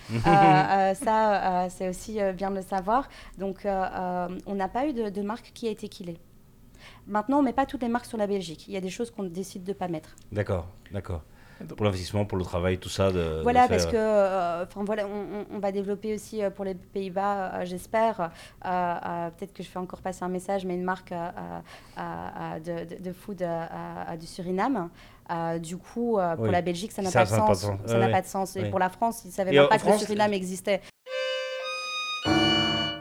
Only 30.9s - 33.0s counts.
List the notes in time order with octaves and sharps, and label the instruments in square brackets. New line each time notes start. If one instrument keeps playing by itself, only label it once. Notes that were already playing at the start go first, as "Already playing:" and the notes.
[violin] C5 D5
D#6
[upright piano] G#1 D2 A2 [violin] D5 F#6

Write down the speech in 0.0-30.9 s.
Euh, ça, c'est aussi bien de le savoir. Donc, on n'a pas eu de, de marque qui a été killée. Maintenant, on met pas toutes les marques sur la Belgique. Il y a des choses qu'on décide de pas mettre. D'accord, d'accord. Pour l'investissement, pour le travail, tout ça. De, Voilà, de faire- parce que, euh, enfin voilà, on, va développer aussi euh, pour les Pays-Bas, euh, j'espère. Euh, euh, Peut-être que je fais encore passer un message, mais une marque euh, euh, euh, de, de- de food euh, euh, du Suriname. Euh, du coup, euh, pour Oui. la Belgique, ça n'a pas, de pas sens. Ça n'a pas de sens. Et pour la France, ils ne savaient même pas que le Suriname existait.